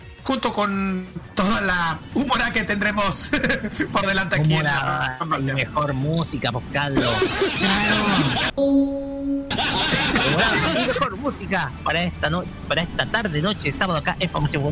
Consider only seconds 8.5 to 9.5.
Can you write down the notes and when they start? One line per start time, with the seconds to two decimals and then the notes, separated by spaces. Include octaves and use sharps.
8.58 C#4